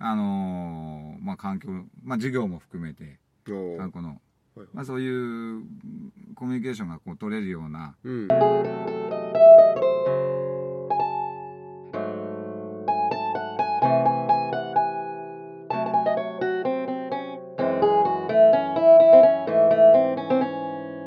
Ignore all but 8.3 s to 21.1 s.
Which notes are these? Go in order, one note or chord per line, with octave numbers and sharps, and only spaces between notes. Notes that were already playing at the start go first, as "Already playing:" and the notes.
Already playing: E2 C3 F#3 A3
G#4
A4
A4
D#5
E5
D#5
C#5
C5
F#2 C#3 F#3
G#5
A5
G#2 F#3 A3
G#5
A5
F#5
G#5
C3 E3 A3 G#5
G#5
G#5
F#5
G#5
C3 F#3 A3 A5
A5
G#5
D#5
C#5
F#4
C4
C4
C#4
F#2 E3 G#3 C4
G#4
F#4
A3
C#4
E4
E4
C4
C#4
G#2 E3 A3
A3
C4
C#4
C4
C#4